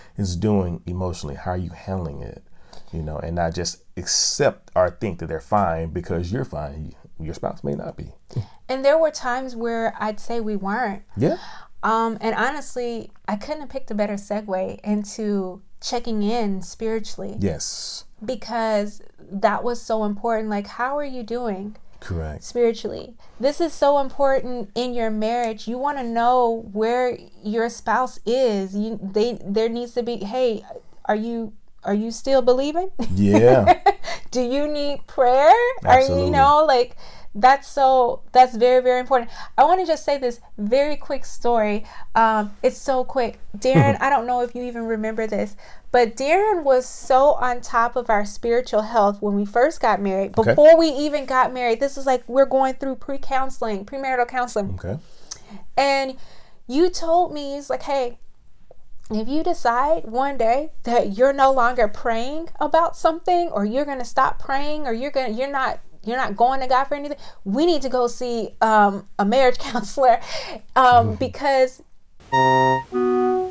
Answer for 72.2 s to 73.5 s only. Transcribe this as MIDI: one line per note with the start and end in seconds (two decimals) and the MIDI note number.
72.33 72.74 48
72.33 72.77 82
72.94 73.34 59
72.94 73.48 66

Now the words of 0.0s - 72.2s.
is doing emotionally. How are you handling it? You know, and not just accept or think that they're fine because you're fine. Your spouse may not be. And there were times where I'd say we weren't. Yeah. Um, and honestly, I couldn't have picked a better segue into checking in spiritually Yes. because that was so important. Like, how are you doing Correct. spiritually? This is so important in your marriage. You want to know where your spouse is. You they there needs to be, hey, are you are you still believing? Yeah. do you need prayer Absolutely. are you know like that's so that's very very important. I want to just say this very quick story. Um it's so quick. Darren i don't know if you even remember this but darren was so on top of our spiritual health when we first got married. Okay. before we even got married this is like we're going through pre-counseling premarital counseling. Okay. and you told me it's like hey if you decide one day that you're no longer praying about something or you're going to stop praying or you're going to you're not you're not going to God for anything, we need to go see um, a marriage counselor um, because